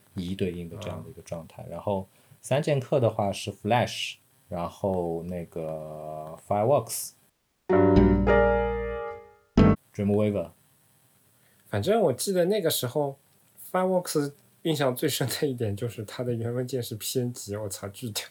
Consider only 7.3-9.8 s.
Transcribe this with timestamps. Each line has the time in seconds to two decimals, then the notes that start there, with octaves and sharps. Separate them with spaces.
7.69 G2 F#3
7.96 A#1 G3
8.27 G#4 A#4 D5
9.57 G1 G2 D#3 A3